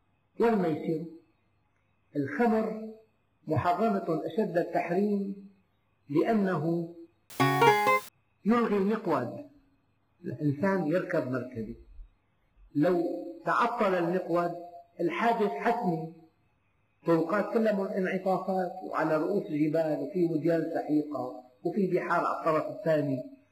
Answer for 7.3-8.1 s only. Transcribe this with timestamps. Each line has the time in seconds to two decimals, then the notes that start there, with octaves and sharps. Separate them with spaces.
7.40 C#3 F#4
7.61 A#4
7.67 G#3 G#4
7.87 C5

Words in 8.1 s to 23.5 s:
يلغي المقود. الإنسان يركب مركبة. لو تعطل المقود الحادث حتمي طرقات كلها انعطافات وعلى رؤوس جبال وفي وديان سحيقة وفي بحار على الطرف الثاني.